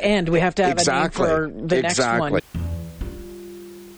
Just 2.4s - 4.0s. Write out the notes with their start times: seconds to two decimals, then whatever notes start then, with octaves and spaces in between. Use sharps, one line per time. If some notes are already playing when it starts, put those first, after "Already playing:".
2.55 E2
3.01 G3 F4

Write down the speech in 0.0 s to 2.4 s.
end. We have to have exactly, a name for the next one.